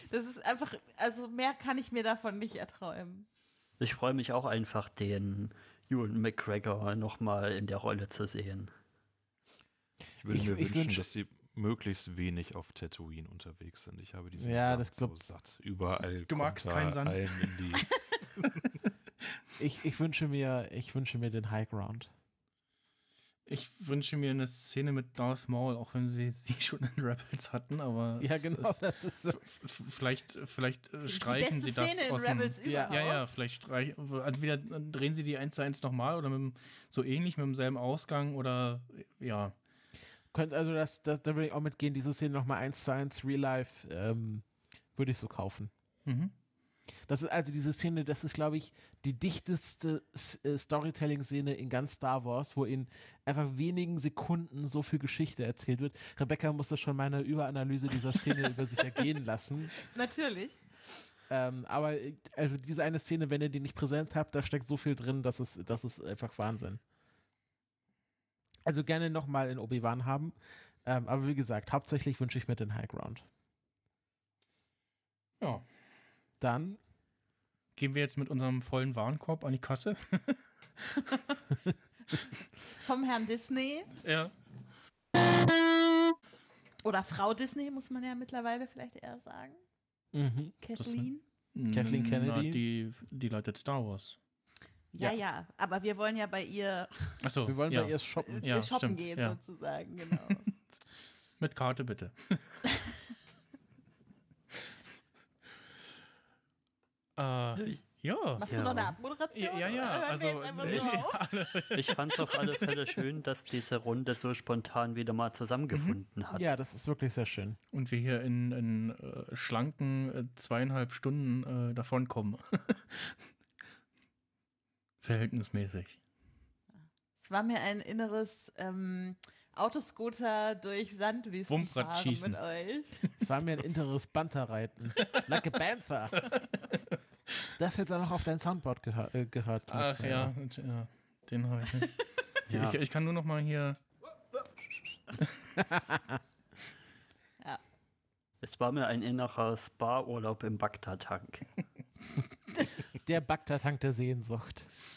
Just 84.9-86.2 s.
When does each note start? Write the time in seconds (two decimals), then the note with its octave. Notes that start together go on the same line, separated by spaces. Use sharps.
85.15 B1 F4
85.49 E4